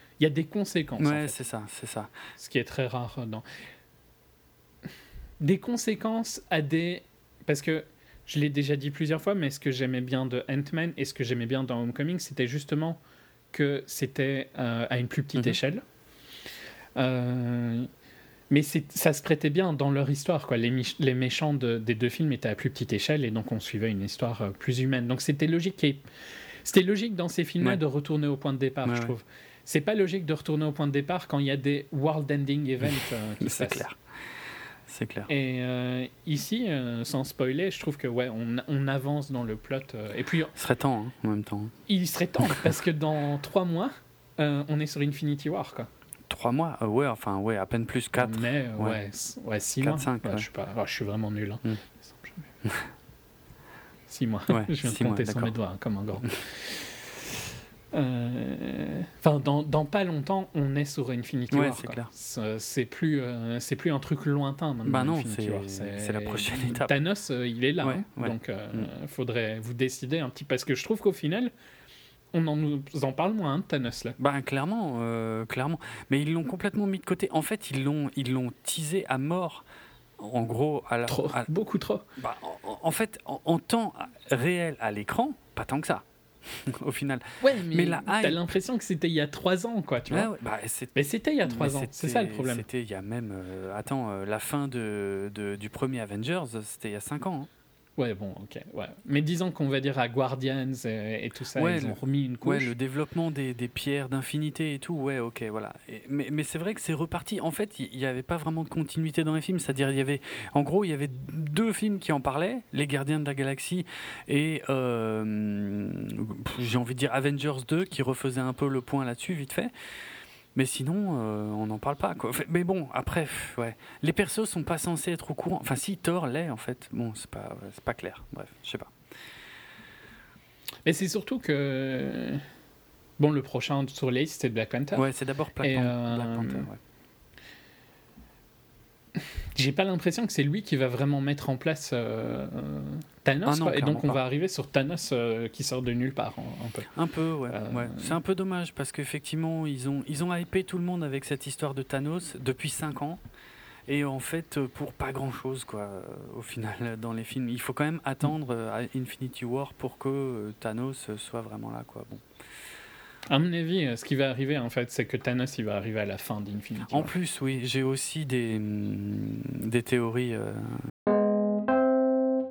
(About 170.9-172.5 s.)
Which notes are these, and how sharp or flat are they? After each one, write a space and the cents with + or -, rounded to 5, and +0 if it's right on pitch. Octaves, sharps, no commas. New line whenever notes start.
G#3 +0 B3 +0
C4 +0 C5 +0 E5 +0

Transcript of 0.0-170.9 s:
il y a des conséquences en ouais, fait, c'est ça, c'est ça. ce qui est très rare dans des conséquences à des parce que je l'ai déjà dit plusieurs fois mais ce que j'aimais bien de Ant-Man et ce que j'aimais bien dans Homecoming c'était justement que c'était euh, à une plus petite Mhm. échelle Euh, mais c'est- ça se prêtait bien dans leur histoire. Quoi. Les, mich- les méchants de- des deux films étaient à plus petite échelle et donc on suivait une histoire euh, plus humaine. Donc c'était logique, et- c'était logique dans ces films-là Ouais. de retourner au point de départ, Ouais, je ouais. C'est pas logique de retourner au point de départ quand il y a des world-ending events euh, qui se C'est clair. C'est clair. Et euh, ici, euh, sans spoiler, je trouve que ouais, on, on avance dans le plot. euh, et puis Ce serait temps hein, en même temps. il serait temps parce que dans trois mois, on est sur Infinity War, quoi. Trois mois, ouais, enfin ouais, à peine plus quatre. Mais ouais. six Quatre, mois. cinq, Ouais, ouais. Je, suis pas, oh, je suis vraiment nul. Hein. Mm. six mois. Ouais, je viens de mois, compter sur mes doigts hein, comme un grand. Euh, Enfin, dans, dans pas longtemps, on est sur Infinity Ouais, War. c'est plus, euh, c'est plus un truc lointain maintenant. Bah non, c'est- la prochaine étape. Thanos, euh, il est là. Ouais, hein. Mm. Donc, euh, faudrait vous décider un petit. Parce que je trouve qu'au final, on en nous en parle moins hein, de Thanos là. Bah clairement, euh, clairement. Mais ils l'ont complètement mis de côté. En fait, ils l'ont, ils l'ont teasé à mort. En gros, à la, Trop, à- beaucoup trop. bah, en, en fait, en, en temps réel à l'écran, pas tant que ça. Au final. Ouais, mais, Mais la t'as hype- l'impression que c'était il y a trois ans, quoi, tu vois. Ouais, bah, Mais c'était il y a trois ans, c'est ça le problème. C'était il y a même. euh, attends, euh, la fin de, de- du premier Avengers, c'était il y a 5 ans. hein. Ouais, bon, ok. Ouais. Mais disons qu'on va dire à Guardians et, et tout ça, Ouais, ils le- ont remis une couche. Ouais, le développement des, des pierres d'infinité et tout, ouais, ok, voilà. Et- mais mais c'est vrai que c'est reparti. En fait, il n'y avait pas vraiment de continuité dans les films. C'est-à-dire, il y avait, en gros, il y avait deux films qui en parlaient Les Gardiens de la Galaxie et, euh, j'ai envie de dire, Avengers 2, qui refaisait un peu le point là-dessus, vite fait. Mais sinon, euh, on n'en parle pas. Quoi. Mais bon, après, pff, ouais. Les persos sont pas censés être au courant. Enfin, si Thor l'est, en fait. Bon, c'est pas, c'est pas clair. Bref, je sais pas. Mais c'est surtout que. Bon, le prochain sur les listes, c'est Black Panther. Ouais, c'est d'abord Black, Pan- euh, Black Panther. ouais. J'ai pas l'impression que c'est lui qui va vraiment mettre en place euh, Thanos. Ah non, et donc, on pas. va arriver sur Thanos euh, qui sort de nulle part, un, un peu. Un peu, ouais. Euh, ouais. C'est un peu dommage parce qu'effectivement, ils ont, ils ont hypé tout le monde avec cette histoire de Thanos depuis 5 ans. Et en fait, euh, pour pas grand chose, quoi, au final, dans les films. Il faut quand même attendre à Infinity War pour que Thanos soit vraiment là, quoi. Bon. À mon avis, euh, ce qui va arriver, en fait, c'est que Thanos, il va arriver à la fin d'Infinity En plus, oui, j'ai aussi des, hum, des théories euh,